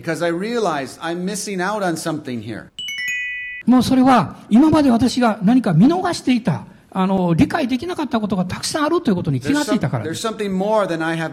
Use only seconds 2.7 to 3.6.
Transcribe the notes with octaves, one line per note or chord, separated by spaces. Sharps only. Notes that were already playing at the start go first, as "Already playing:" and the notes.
F#7
C#7
B6
D#7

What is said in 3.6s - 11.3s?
もうそれは今まで私が何か見逃していた、あの、理解できなかったことがたくさんあるということに気がついたからです。